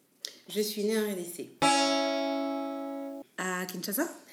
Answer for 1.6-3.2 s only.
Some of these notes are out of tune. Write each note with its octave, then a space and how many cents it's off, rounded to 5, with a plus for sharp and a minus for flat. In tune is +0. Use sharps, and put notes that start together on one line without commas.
C#4 +0 E4 +0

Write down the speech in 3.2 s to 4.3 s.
À Kinshasa?